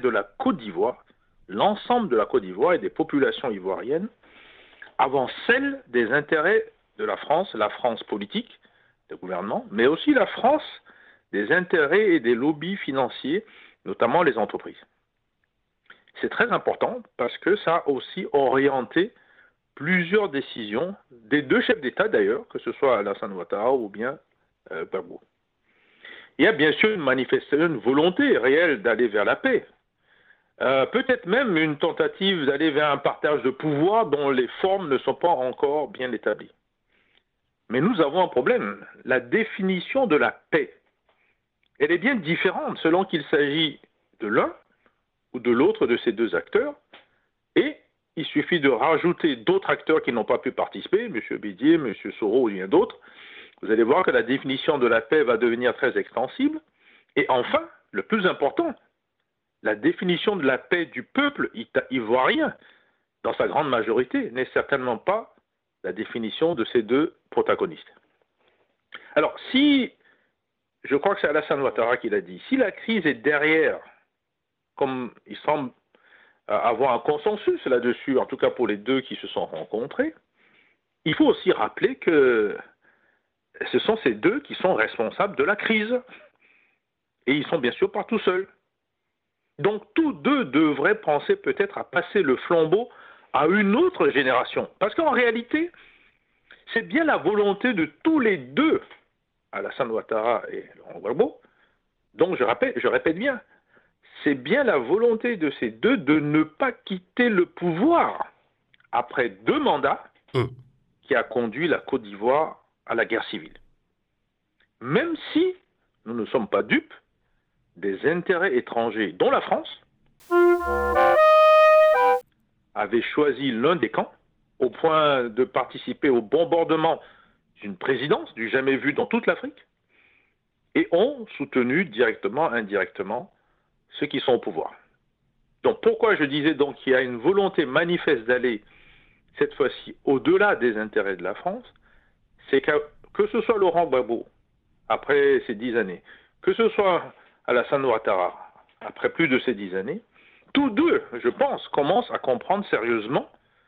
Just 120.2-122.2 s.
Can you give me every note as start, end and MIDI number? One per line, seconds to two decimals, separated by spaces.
120.31 120.53 65
120.58 120.90 37
120.58 120.90 65
120.94 121.15 65
120.94 121.15 72
120.94 121.15 74
120.94 121.15 78
120.94 121.15 79
121.16 121.90 75
121.94 122.12 71
121.94 122.12 79